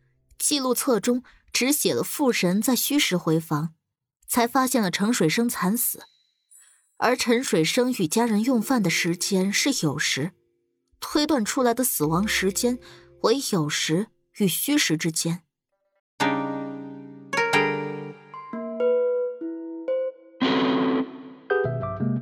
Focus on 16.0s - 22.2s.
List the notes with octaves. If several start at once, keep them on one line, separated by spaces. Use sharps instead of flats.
C#3 G3 D4 D#4
A#4 C#5
D3 G3 G#4 G5 A#5
C6
A#3
B4
E4
C5
C4 C#4 E4 F#4 A4 B4
G4 G#4 B4 F#5 D#6 G6
G#1 B2 E5
A#1 G2 E5 D6
C3 G#3 A#3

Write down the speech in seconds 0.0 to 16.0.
记录册中只写了妇人在戌时回房，才发现了陈水生惨死。而陈水生与家人用饭的时间是酉时，推断出来的死亡时间为酉时与戌时之间。